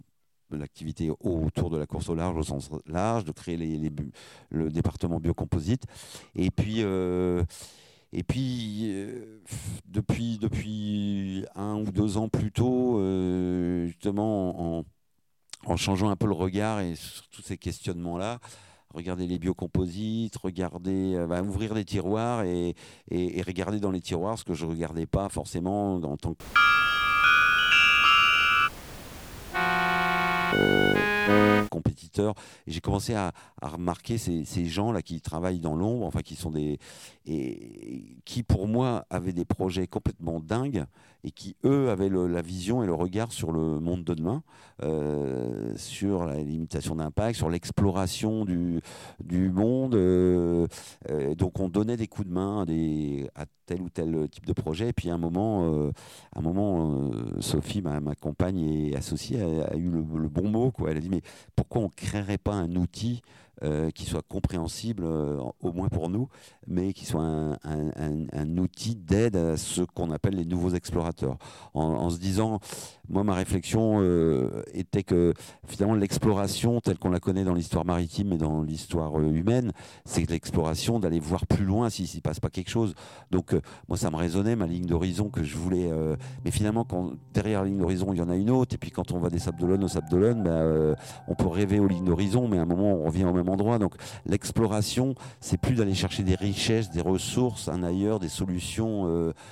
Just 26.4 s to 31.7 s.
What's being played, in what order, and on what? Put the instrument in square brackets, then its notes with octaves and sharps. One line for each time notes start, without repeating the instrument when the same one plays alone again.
[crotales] D6 D#6 F6 G#6 D7
F6 F#6 D#7
F#7
F6 G#6 D7 E7 F7
D6 E6 F7
[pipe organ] F3 F#4
[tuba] G1 [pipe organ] F#5
[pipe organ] G#3 G#4
[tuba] G#2 [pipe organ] B3 D#4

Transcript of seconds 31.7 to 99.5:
compétiteur. J'ai commencé à, à remarquer ces, ces gens là qui travaillent dans l'ombre, enfin qui sont des et qui pour moi avaient des projets complètement dingues et qui eux avaient la vision et le regard sur le monde de demain, euh, sur la limitation d'impact, sur l'exploration du, du monde. euh, euh, donc on donnait des coups de main à, des, à tel ou tel type de projet. Et puis à un moment, euh, un moment euh, Sophie, ma, ma compagne et associée, a, eu le, le bon mot. Quoi. Elle a dit mais pourquoi on créerait pas un outil euh, qui soit compréhensible, euh, au moins pour nous, mais qui soit un, outil d'aide à ce qu'on appelle les nouveaux explorateurs. En, se disant, moi ma réflexion euh, était que finalement l'exploration telle qu'on la connaît dans l'histoire maritime et dans l'histoire humaine, c'est l'exploration d'aller voir plus loin s'il s'y passe pas quelque chose. Donc moi ça me résonnait ma ligne d'horizon que je voulais, mais finalement quand derrière la ligne d'horizon il y en a une autre, et puis quand on va des Sables d'Olonne aux Sables d'Olonne, euh, on peut rêver aux lignes d'horizon, mais à un moment on revient au même endroit. Donc l'exploration, c'est plus d'aller chercher des richesses, des ressources, un ailleurs, des solutions euh,